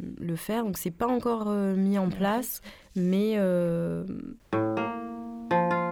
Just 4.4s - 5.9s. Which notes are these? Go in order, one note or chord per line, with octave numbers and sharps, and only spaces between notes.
A2
A#3
F3
F4